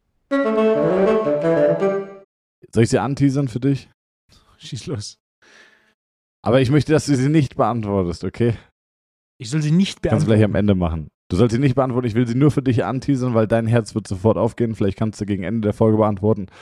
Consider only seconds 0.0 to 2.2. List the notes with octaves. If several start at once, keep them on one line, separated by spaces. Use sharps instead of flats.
C#4
A3
A3
D3
E3
F#3
G3
A3
D3
E3
D3
E3
G3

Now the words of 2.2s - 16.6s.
Soll ich sie anteasern für dich? Schieß los. Aber ich möchte, dass du sie nicht beantwortest, okay? Ich soll sie nicht beantworten. Kannst du gleich am Ende machen. Du sollst sie nicht beantworten, ich will sie nur für dich anteasern, weil dein Herz wird sofort aufgehen. Vielleicht kannst du gegen Ende der Folge beantworten.